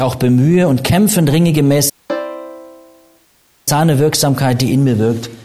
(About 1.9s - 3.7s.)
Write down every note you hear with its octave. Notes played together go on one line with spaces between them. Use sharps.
C4 E4 C5 D5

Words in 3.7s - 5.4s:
seiner Wirksamkeit, die in mir wirkt,